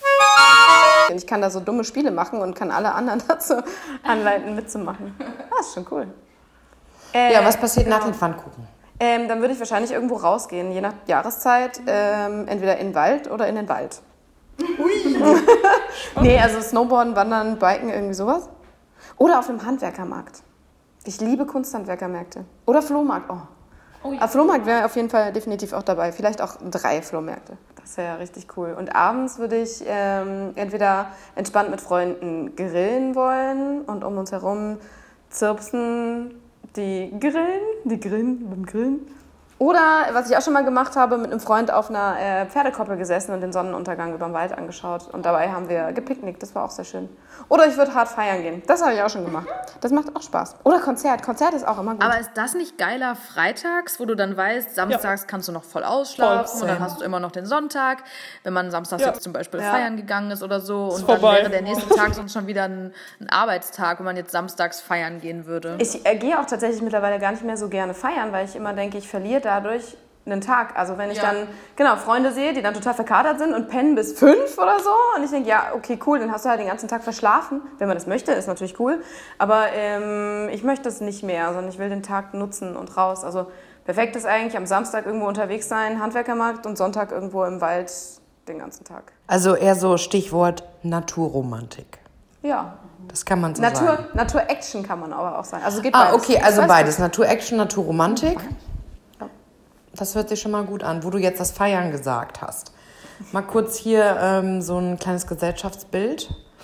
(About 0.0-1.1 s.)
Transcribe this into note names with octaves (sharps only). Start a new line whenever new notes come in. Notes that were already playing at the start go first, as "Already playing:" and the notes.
C#5
G#5 D#6
A#4 C#6 F6
E4 B5 C#6
D#5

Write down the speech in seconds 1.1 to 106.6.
Und ich kann da so dumme Spiele machen und kann alle anderen dazu anleiten, mitzumachen. Das ist schon cool. Äh, Ja, was passiert nach den Pfannkuchen? Ähm, dann würde ich wahrscheinlich irgendwo rausgehen, je nach Jahreszeit. Ähm, entweder in den Wald oder in den Wald. Ui! nee, also Snowboarden, Wandern, Biken, irgendwie sowas. Oder auf dem Handwerkermarkt. Ich liebe Kunsthandwerkermärkte. Oder Flohmarkt. Oh. Aber Flohmarkt wäre auf jeden Fall definitiv auch dabei. Vielleicht auch drei Flohmärkte. Das wäre richtig cool. Und abends würde ich ähm, entweder entspannt mit Freunden grillen wollen und um uns herum zirpsen die Grillen, die Grillen beim Grillen. Oder, was ich auch schon mal gemacht habe, mit einem Freund auf einer äh, Pferdekoppel gesessen und den Sonnenuntergang über den Wald angeschaut. Und dabei haben wir gepicknickt, das war auch sehr schön. Oder ich würde hart feiern gehen, das habe ich auch schon gemacht. Das macht auch Spaß. Oder Konzert, Konzert ist auch immer gut. Aber ist das nicht geiler freitags, wo du dann weißt, samstags kannst du noch voll ausschlafen Voll. und dann hast du immer noch den Sonntag, wenn man samstags Ja. jetzt zum Beispiel Ja. feiern gegangen ist oder so und dann vorbei. wäre der nächste Tag sonst schon wieder ein, ein Arbeitstag, wenn man jetzt samstags feiern gehen würde. Ich äh, gehe auch tatsächlich mittlerweile gar nicht mehr so gerne feiern, weil ich immer denke, ich verliere dadurch einen Tag. Also wenn ich Ja. dann, genau, Freunde sehe, die dann total verkatert sind und pennen bis fünf oder so und ich denke, ja, okay, cool, dann hast du halt den ganzen Tag verschlafen. Wenn man das möchte, ist natürlich cool. Aber ähm, ich möchte es nicht mehr, sondern ich will den Tag nutzen und raus. Also perfekt ist eigentlich am Samstag irgendwo unterwegs sein, Handwerkermarkt und Sonntag irgendwo im Wald den ganzen Tag. Also eher so Stichwort Naturromantik. Ja. Das kann man so Natur, sagen. Natur-Action kann man aber auch sagen. Also geht Ah, beides. okay, also beides. Natur-Action, Natur-Romantik. Das hört sich schon mal gut an, wo du jetzt das Feiern gesagt hast. Mal kurz hier ähm, so ein kleines Gesellschaftsbild.